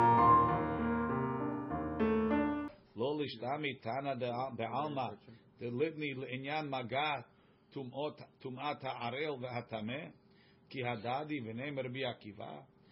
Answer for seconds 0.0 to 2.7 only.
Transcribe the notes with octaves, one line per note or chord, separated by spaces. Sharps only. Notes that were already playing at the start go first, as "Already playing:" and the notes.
Already playing: A#2 A#5
D#2 C6
D#2
A#3
C3
D4
D#2
A3
D4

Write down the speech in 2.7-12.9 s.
lo lishtami tana de alma, the litni inyan magat, tumot, tumat ha'arel ve'hatameh, ki hadadi v'neim Rabbi Akiva,